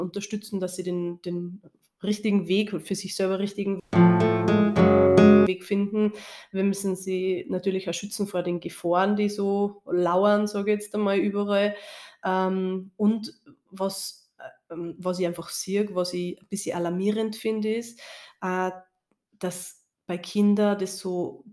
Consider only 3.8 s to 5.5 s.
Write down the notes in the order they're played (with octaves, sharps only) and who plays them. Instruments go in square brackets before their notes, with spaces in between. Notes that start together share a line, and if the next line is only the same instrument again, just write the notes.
[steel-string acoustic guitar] A2 F3
A3
G#3
F#2 C#3 F#3 G#3
G#3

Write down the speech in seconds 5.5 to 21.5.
Weg finden. Wir müssen sie natürlich auch schützen vor den Gefahren, die so lauern, sage ich jetzt einmal überall. Ähm, und was, äh, was ich einfach sehe, was ich ein bisschen alarmierend finde, ist, äh, dass bei Kindern das so